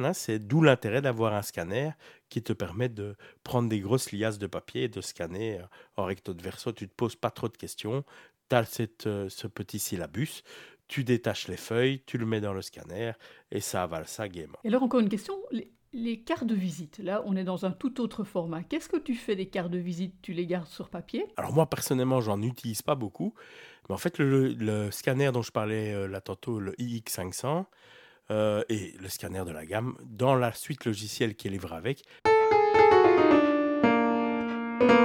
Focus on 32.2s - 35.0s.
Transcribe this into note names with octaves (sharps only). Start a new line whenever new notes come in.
A4
G#4
A4
G#4
F#4
F4
D#4
D4
A#3
B3
A#3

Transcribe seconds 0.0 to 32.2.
Hein. C'est d'où l'intérêt d'avoir un scanner qui te permet de prendre des grosses liasses de papier et de scanner euh, en recto de verso. Tu ne te poses pas trop de questions. Tu as euh, ce petit syllabus. Tu détaches les feuilles, tu le mets dans le scanner et ça avale ça gaiement. Et alors, encore une question. Cartes de visite, là, on est dans un tout autre format. Qu'est-ce que tu fais des cartes de visite? Tu les gardes sur papier? Alors, moi, personnellement, j'en utilise pas beaucoup. Mais en fait, le, scanner dont je parlais euh, là tantôt, le iX500, euh, et le scanner de la gamme, dans la suite logicielle qui est livrée avec,